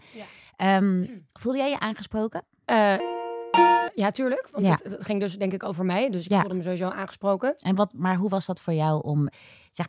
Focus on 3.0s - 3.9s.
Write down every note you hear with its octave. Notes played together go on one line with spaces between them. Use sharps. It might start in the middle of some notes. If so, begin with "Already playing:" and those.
Already playing: F4 A#4
F4 A#4 A#5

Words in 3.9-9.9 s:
ja, tuurlijk. Want Ja. Het, het ging dus denk ik over mij. Dus ik Ja. voelde me sowieso aangesproken. En wat, maar hoe was dat voor jou om zeg